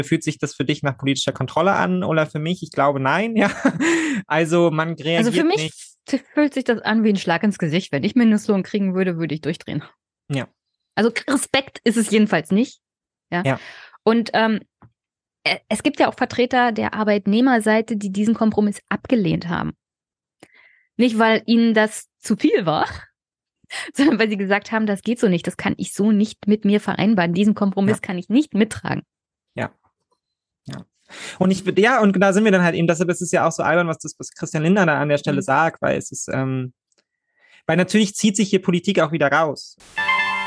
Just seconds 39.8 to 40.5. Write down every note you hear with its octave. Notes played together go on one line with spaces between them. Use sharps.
G3 A5
C6
A5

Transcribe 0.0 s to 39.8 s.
Fühlt sich das für dich nach politischer Kontrolle an oder für mich? Ich glaube nein, ja. Also man reagiert Also für mich nicht. fühlt sich das an wie ein Schlag ins Gesicht. Wenn ich Mindestlohn kriegen würde, würde ich durchdrehen. Ja. Also Respekt ist es jedenfalls nicht. Ja. ja. Und ähm, äh, es gibt ja auch Vertreter der Arbeitnehmerseite, die diesen Kompromiss abgelehnt haben. Nicht, weil ihnen das zu viel war, sondern weil sie gesagt haben, das geht so nicht, das kann ich so nicht mit mir vereinbaren. Diesen Kompromiss ja. kann ich nicht mittragen. Ja. Ja. Und ich, ja, und da sind wir dann halt eben, deshalb ist es ja auch so albern, was das, was Christian Lindner da an der Stelle mhm. sagt, weil es ist, ähm, weil natürlich zieht sich hier Politik auch wieder raus.